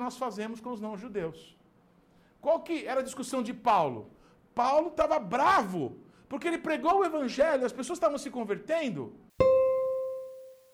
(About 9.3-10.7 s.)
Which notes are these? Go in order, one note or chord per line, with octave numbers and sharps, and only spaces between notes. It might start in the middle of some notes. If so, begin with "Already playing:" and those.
C5